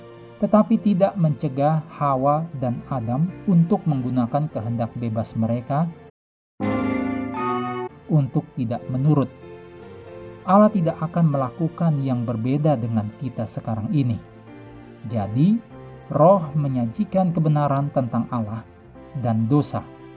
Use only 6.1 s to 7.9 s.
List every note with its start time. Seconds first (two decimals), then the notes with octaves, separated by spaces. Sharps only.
6.60 D#2 G#2 C4 D4 F5
7.34 B2 F#4 A5 D#6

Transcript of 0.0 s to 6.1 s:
tetapi tidak mencegah Hawa dan Adam untuk menggunakan kehendak bebas mereka